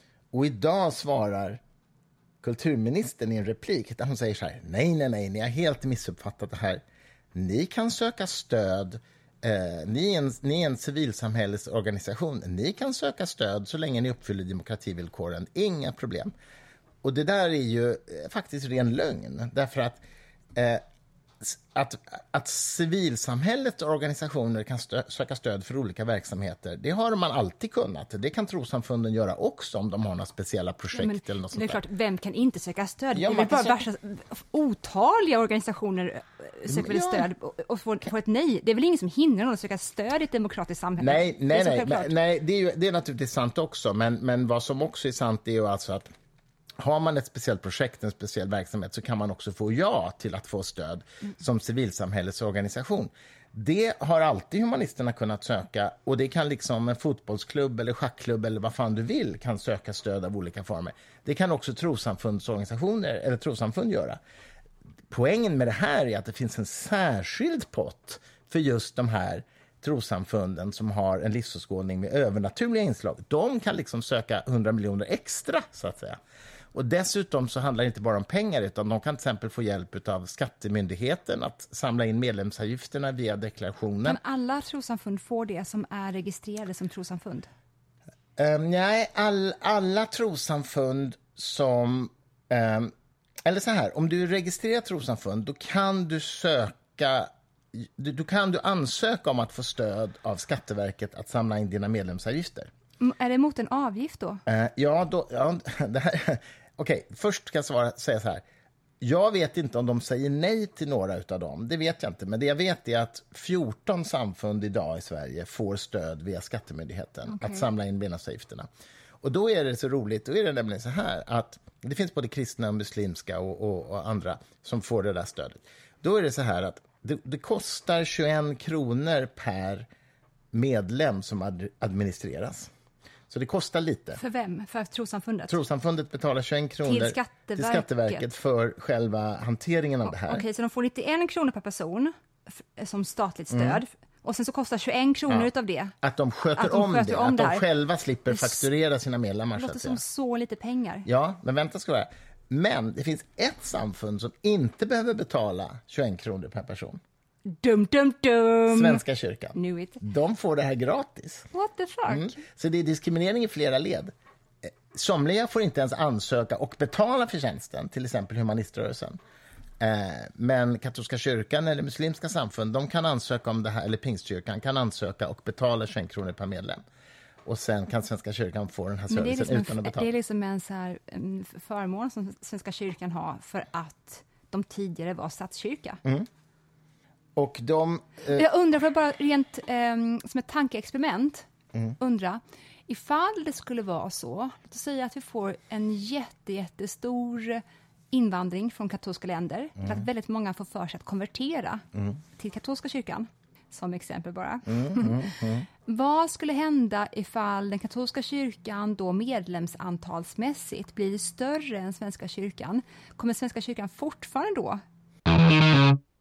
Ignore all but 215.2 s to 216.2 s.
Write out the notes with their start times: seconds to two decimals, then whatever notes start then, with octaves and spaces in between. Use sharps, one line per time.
215.27 E2
215.38 E2
215.50 D#3
215.61 D#3
215.73 C#3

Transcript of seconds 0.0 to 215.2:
Och idag svarar kulturministern i en replik där hon säger så här, nej, nej, nej, ni har helt missuppfattat det här. Ni kan söka stöd, eh, ni, är en, ni är en civilsamhällesorganisation, ni kan söka stöd så länge ni uppfyller demokrativillkoren, inga problem. Och det där är ju eh, faktiskt ren lögn, därför att eh, att, att civilsamhällets organisationer kan stö söka stöd för olika verksamheter, det har man alltid kunnat. Det kan trossamfunden göra också om de har några speciella projekt Men eller något det är klart, vem kan inte söka stöd? Ja, det är bara värsta, otaliga organisationer eh, söker väl Ja. stöd och- och får, får ett nej. Det är väl ingen som hindrar någon att söka stöd i ett demokratiskt samhälle? Nej, Det är nej, nej, nej det, är ju, det är naturligtvis sant också, men, men vad som också är sant är ju alltså att har man ett speciellt projekt, en speciell verksamhet, så kan man också få ja till att få stöd som civilsamhällesorganisation. Det har alltid humanisterna kunnat söka och det kan liksom en fotbollsklubb eller schackklubb eller vad fan du vill kan söka stöd av olika former. Det kan också trosamfundsorganisationer eller trossamfund göra. Poängen med det här är att det finns en särskild pott för just de här trossamfunden som har en livsåskådning med övernaturliga inslag. De kan liksom söka 100 miljoner extra, så att säga. Och dessutom så handlar det inte bara om pengar, utan de kan till exempel få hjälp av Skattemyndigheten att samla in medlemsavgifterna via deklarationen. Kan alla trossamfund få det som är registrerade som trossamfund? Um, nej, all, alla trossamfund som... ehm, eller så här, om du är registrerat trossamfund, då kan du söka... Du, då kan du ansöka om att få stöd av Skatteverket att samla in dina medlemsavgifter. Är det mot en avgift då? Eh, ja, då... Ja, det här, Okej, först ska jag svara, säga så här. Jag vet inte om de säger nej till några av dem. Det vet jag inte. Men det jag vet är att 14 samfund idag i Sverige får stöd via Skattemyndigheten Okej. att samla in medlemsavgifterna. Och då är det så roligt. Då är det nämligen så här att det finns både kristna och muslimska och, och, och andra som får det där stödet. Då är det så här att det, det kostar 21 kronor per medlem som ad, administreras. Så det kostar lite. För vem? För trossamfundet? Trossamfundet betalar 21 kronor Till Skatteverket. till Skatteverket för själva hanteringen av det här. Okej, så de får 91 kronor per person som statligt stöd. Och sen så kostar 21 kronor Mm. Ja. utav det. Att de sköter Att de om sköter det, om att de själva slipper fakturera sina medlemmar. Det låter som så lite pengar. Ja, men vänta ska vara. Men det finns ett samfund som inte behöver betala 21 kronor per person. Dum, dum, dum! Svenska kyrkan. Knew it. De får det här gratis. What the fuck? Mm. Så det är diskriminering i flera led. Eh, Somliga får inte ens ansöka och betala för tjänsten, till exempel humaniströrelsen. Eh, Men katolska kyrkan eller muslimska samfund, de kan ansöka om det här, eller pingstkyrkan kan ansöka och betala 21 kronor per medlem. Och sen kan Svenska kyrkan få den här servicen liksom utan att betala. det är liksom en så här, en förmån som Svenska kyrkan har för att de tidigare var statskyrka. Mm. Och de... Eh, Jag undrar, för bara rent ehm, som ett tankeexperiment, Mm. undra ifall det skulle vara så, låt oss säga att vi får en jätte, jättestor invandring från katolska länder, Mm. för att väldigt många får för sig att konvertera till katolska kyrkan, som exempel bara. Mm, Vad skulle hända ifall den katolska kyrkan då medlemsantalsmässigt blir större än Svenska kyrkan? Kommer Svenska kyrkan fortfarande då